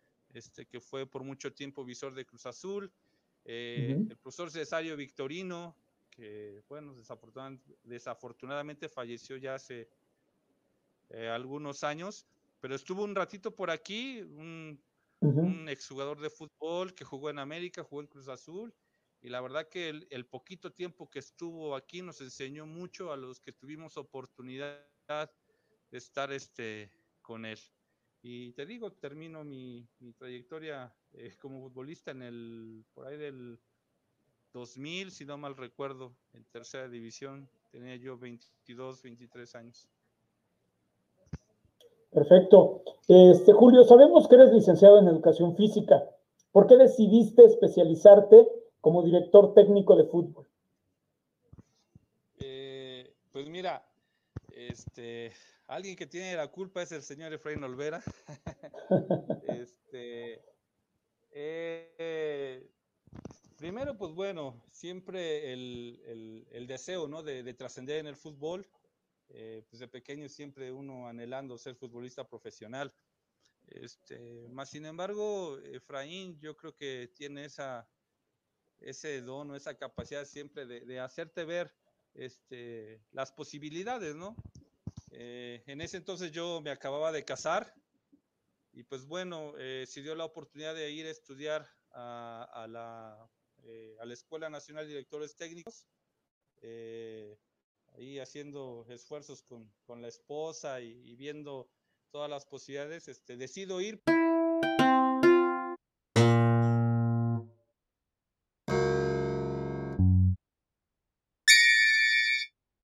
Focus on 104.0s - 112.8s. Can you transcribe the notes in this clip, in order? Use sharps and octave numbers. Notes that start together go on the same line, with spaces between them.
E4
G5
C4
F4
A#2
C#2 F#2
F#2
A6 A#6 C#7 D7